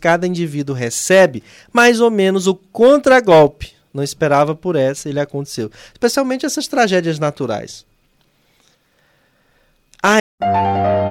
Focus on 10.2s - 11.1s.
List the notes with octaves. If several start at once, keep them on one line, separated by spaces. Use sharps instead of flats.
G2 F5
A5
G5
F5
D#5